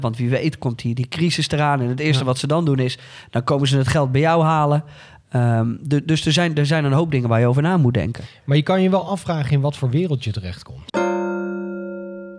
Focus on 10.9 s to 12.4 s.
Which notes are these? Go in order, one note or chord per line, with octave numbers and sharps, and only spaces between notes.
G3 F4 C#5 D5 F6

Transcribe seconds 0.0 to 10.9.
Want wie weet komt die, die crisis eraan. En het eerste Ja. wat ze dan doen is, dan komen ze het geld bij jou halen. Ehm, de- dus er zijn, er zijn een hoop dingen waar je over na moet denken. Maar je kan je wel afvragen in wat voor wereld je terechtkomt.